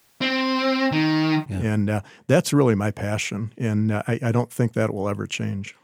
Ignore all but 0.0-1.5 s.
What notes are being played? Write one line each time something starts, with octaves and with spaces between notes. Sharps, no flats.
C4
D#3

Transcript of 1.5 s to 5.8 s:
Yeah. And uh, that's really my passion. And uh, I, I, don't think that will ever change.